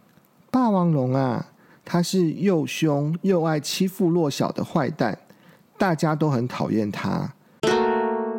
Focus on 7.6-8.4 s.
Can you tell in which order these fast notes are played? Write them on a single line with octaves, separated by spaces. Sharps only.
A3 F#4 A#3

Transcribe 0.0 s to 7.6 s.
：“霸王龙啊，它是又凶又爱欺负弱小的坏蛋，大家都很讨厌它。